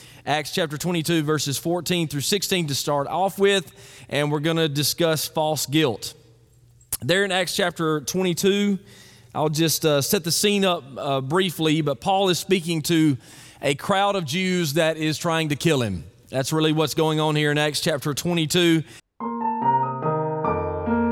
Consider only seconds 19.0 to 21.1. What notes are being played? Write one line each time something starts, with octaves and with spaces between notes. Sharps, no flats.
A#3 C6
A5
C3 A#5
D#6
D#3 D#6
F2 D6
A#3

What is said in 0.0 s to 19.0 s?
Acts chapter 22, verses 14 through 16 to start off with, and we're going to discuss false guilt. There in Acts chapter 22, I'll just uh, set the scene up uh, briefly, but Paul is speaking to a crowd of Jews that is trying to kill him. That's really what's going on here in Acts chapter 22.